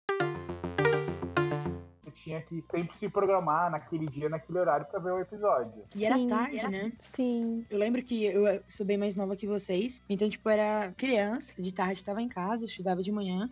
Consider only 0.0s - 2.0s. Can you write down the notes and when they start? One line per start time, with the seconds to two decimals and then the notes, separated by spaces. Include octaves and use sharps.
0.09 G4
0.20 D3 F4
0.35 F2
0.49 F2
0.64 F2
0.78 D3 G4
0.85 A#4
0.93 D3 G4
1.08 F2
1.22 F2
1.37 D3 F4
1.51 D3
1.66 F2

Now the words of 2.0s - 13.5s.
Você tinha que sempre se programar naquele dia, naquele horário pra ver o episódio. E era tarde, era... né? Sim. Eu lembro que eu sou bem mais nova que vocês. Então, tipo, era criança, de tarde tava em casa, estudava de manhã.